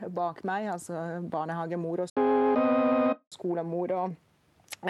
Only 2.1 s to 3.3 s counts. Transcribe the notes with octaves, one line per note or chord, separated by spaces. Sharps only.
C4 G#4
B3 C4 D#5